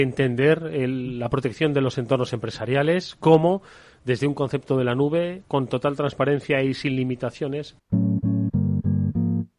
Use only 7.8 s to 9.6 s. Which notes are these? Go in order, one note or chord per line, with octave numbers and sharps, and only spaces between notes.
A2 F#3 A3 C#4
A2 F#3 A3 C#4
G2 D3 G3 A#3
G2 D3 G3 A#3
G#2 F3 A#3